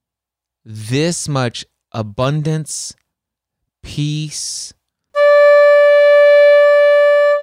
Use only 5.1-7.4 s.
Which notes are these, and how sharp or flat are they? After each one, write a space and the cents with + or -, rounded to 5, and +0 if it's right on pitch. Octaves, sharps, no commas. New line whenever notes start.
D5 -15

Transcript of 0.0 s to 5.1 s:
this much abundance, peace,